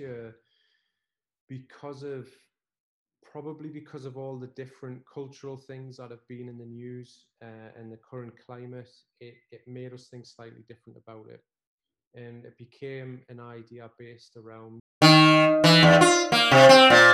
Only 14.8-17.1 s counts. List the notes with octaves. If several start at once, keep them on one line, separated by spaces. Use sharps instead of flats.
D#3
E3
E2
F4
A#3
C3
C4
A#2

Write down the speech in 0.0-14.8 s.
year because of probably because of all the different cultural things that have been in the news uh, and the current climate, it, it made us think slightly different about it. And it became an idea based around